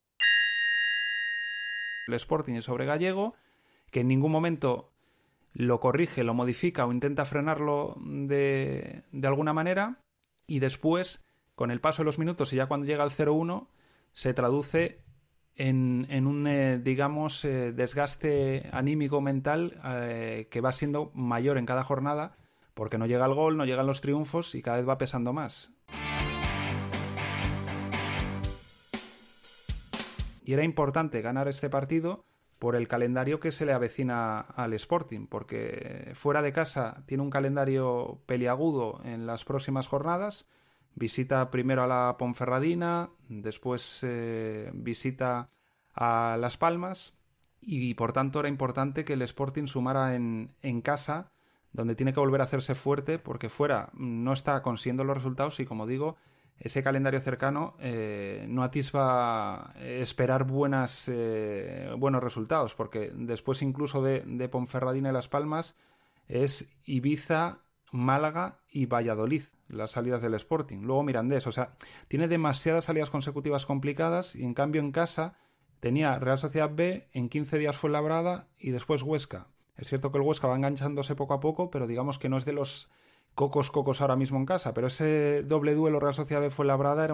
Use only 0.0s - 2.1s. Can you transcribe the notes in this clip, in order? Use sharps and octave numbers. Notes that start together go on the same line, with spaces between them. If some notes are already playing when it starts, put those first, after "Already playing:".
G#6 A#6 B6 F7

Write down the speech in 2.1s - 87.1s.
el Sporting y sobre Gallego, que en ningún momento lo corrige, lo modifica o intenta frenarlo de, de alguna manera, y después con el paso de los minutos y ya cuando llega al 0-1 se traduce en, en un, eh, digamos, eh, desgaste anímico mental eh, que va siendo mayor en cada jornada porque no llega el gol, no llegan los triunfos y cada vez va pesando más. Y era importante ganar este partido por el calendario que se le avecina al Sporting, porque fuera de casa tiene un calendario peliagudo en las próximas jornadas. Visita primero a la Ponferradina, después eh, visita a Las Palmas y por tanto era importante que el Sporting sumara en, en casa, donde tiene que volver a hacerse fuerte, porque fuera no está consiguiendo los resultados y como digo, ese calendario cercano eh, no atisba esperar buenas, eh, buenos resultados, porque después incluso de, de, Ponferradina y Las Palmas es Ibiza, Málaga y Valladolid, las salidas del Sporting. Luego Mirandés, o sea, tiene demasiadas salidas consecutivas complicadas y en cambio en casa tenía Real Sociedad B, en 15 días fue Labrada y después Huesca. Es cierto que el Huesca va enganchándose poco a poco, pero digamos que no es de los cocos cocos ahora mismo en casa, pero ese doble duelo Real Sociedad de Fuenlabrada era